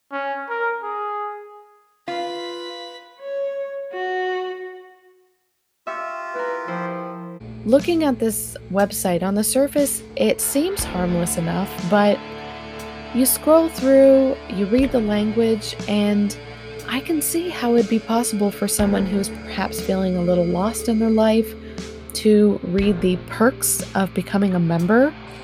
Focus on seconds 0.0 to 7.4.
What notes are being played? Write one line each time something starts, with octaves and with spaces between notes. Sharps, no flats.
C#4
A#4
G#4
F4 B4 B6
C#5
F#4
F4 G4 E5 C#6
E4 A#4 B4
F3 E4 C5 G5